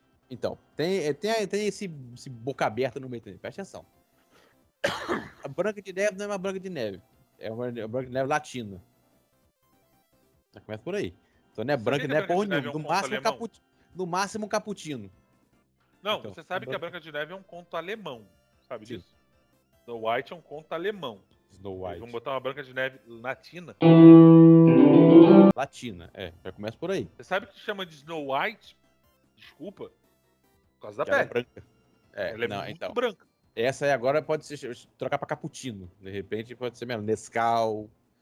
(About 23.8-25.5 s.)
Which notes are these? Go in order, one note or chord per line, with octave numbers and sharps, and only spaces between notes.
E3
C3
D3
E3
F3
F3
G3